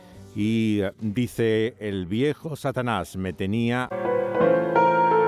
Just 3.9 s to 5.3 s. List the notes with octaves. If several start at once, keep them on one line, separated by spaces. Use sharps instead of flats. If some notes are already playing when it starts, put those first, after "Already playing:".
Already playing: A#2 G3 C5 C#5 F#5
B4
B4
E3 A3 C#4 F4 C5
A#4
A4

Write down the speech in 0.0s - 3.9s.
Y eh, dice, el viejo Satanás me tenía